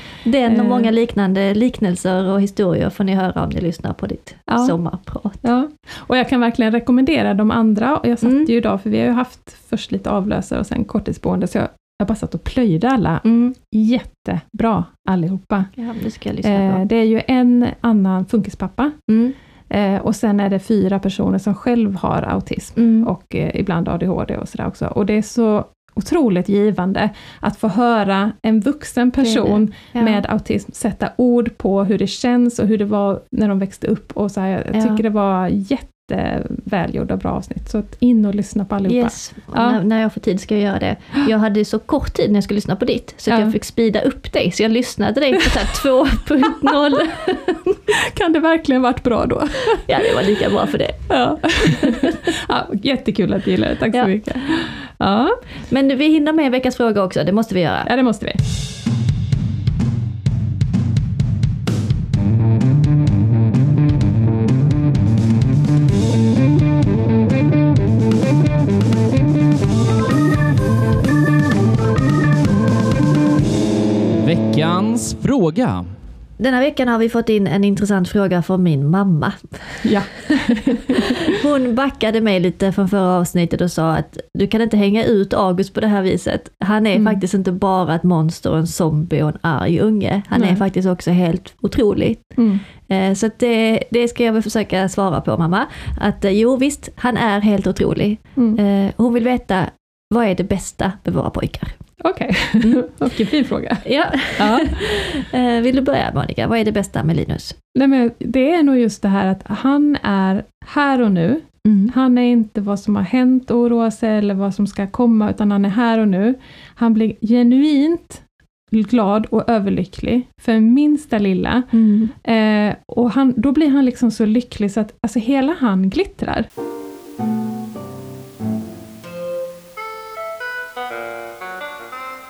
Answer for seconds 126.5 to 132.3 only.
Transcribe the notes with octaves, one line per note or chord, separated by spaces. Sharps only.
D4 F4 G4 A#4
B2 A3 F#5 A5
G2 C3 D5
F#2 A2
F2
F3
A4
E5
B4
B3
A#2
F#3
D4
A#2
C4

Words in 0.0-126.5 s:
Den och Eh. många liknande liknelser och historier får ni höra om ni lyssnar på ditt Ja. sommarprat. Ja. Och jag kan verkligen rekommendera de andra. Och jag satt Mm. ju idag, för vi har ju haft först lite avlösare och sen korttidsboende, så jag, jag bara satt och plöjde alla. Mm. Jättebra allihopa. Ja, det ska jag lyssna Eh, på. det är ju en annan funkispappa Mm. eh, och sen är det fyra personer som själv har autism Mm. och ibland ADHD och sådär också. Och det är så otroligt givande att få höra en vuxen person Ja. med autism sätta ord på hur det känns och hur det var när de växte upp. Och så här, jag Ja. tycker det var jättevälgjorda bra avsnitt. Så in och lyssna på allihopa. Yes, och Ja. när, när jag får tid ska jag göra det. Jag hade så kort tid när jag skulle lyssna på ditt, så att Ja. jag fick speeda upp dig. Så jag lyssnade dig på så här 2.0. Kan det verkligen varit bra då? Ja, det var lika bra för det. Ja. ja, jättekul att du gillade det, tack så mycket. Ja, Men vi hinner med veckans fråga också, det måste vi göra. ja, det måste vi. Veckans fråga. Denna veckan har vi fått in en intressant fråga från min mamma. Ja. Hon backade mig lite från förra avsnittet och sa att du kan inte hänga ut August på det här viset. Han är Mm. faktiskt inte bara ett monster, en zombie och en arg unge. Han är Nej. faktiskt också helt otrolig. Mm. Eh, Så det, det ska jag väl försöka svara på mamma. Att eh, jo visst, han är helt otrolig. Mm. Eh, Hon vill veta, vad är det bästa med våra pojkar? Okej, Mm. vilken fin fråga. Ja. Ja. Eh, Vill du börja Monica, vad är det bästa med Linus? Nej, men det är nog just det här att han är här och nu. Mm. Han är inte vad som har hänt och oroa sig eller vad som ska komma, utan han är här och nu. Han blir genuint glad och överlycklig för minsta lilla. Mm. Eh, och han, då blir han liksom så lycklig så att alltså, hela han glittrar.